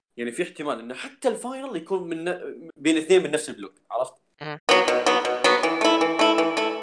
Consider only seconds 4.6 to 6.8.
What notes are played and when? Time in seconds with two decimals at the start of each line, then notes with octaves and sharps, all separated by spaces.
4.69 F#3 B3
4.88 B2
5.06 F#3 B3
5.25 B2
5.44 F#3 B3
5.63 E3
5.81 A3 E4
6.01 E3
6.19 A3 E4
6.38 E3
6.57 A3 E4